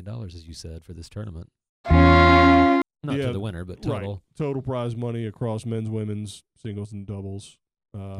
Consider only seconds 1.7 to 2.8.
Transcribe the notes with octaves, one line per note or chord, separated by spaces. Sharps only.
E2 C#4 F4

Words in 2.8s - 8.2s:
Not Yeah, to the winner, but total. right. Total prize money across men's, women's, singles, and doubles. Um,